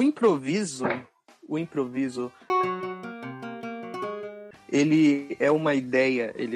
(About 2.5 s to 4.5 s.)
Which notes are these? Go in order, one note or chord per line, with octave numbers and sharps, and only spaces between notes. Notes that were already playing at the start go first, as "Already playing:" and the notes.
Already playing: F#4
F#3
F#3
A#3
C3
A#3
A#3
F#3
F#4
G#3 G#4
G#3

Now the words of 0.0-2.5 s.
improviso, o improviso,